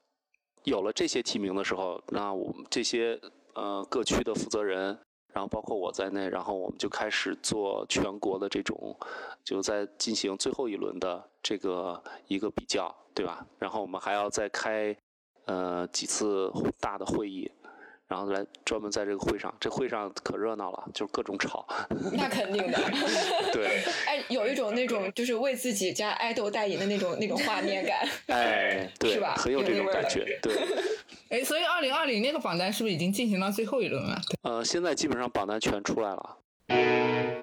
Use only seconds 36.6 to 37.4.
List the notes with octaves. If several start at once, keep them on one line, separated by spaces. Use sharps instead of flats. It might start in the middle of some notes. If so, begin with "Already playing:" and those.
B2 D#4 F#4 A4 A#4